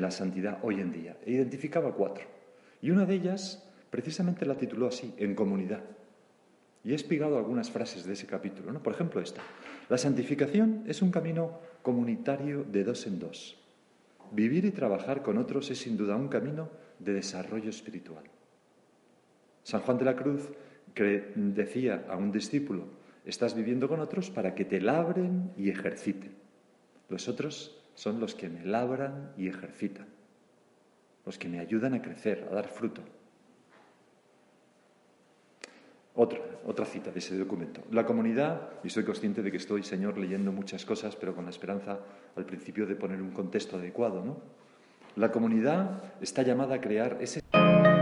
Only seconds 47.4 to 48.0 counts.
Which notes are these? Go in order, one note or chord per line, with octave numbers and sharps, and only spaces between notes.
D3 F3 G#3 D#5
D#5